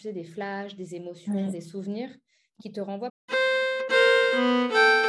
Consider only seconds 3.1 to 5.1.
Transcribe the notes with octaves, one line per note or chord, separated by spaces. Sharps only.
C5
A#4 C5
B3
A4 G5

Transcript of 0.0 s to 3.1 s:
sais, des flashs, des émotions, des souvenirs qui te renvoient?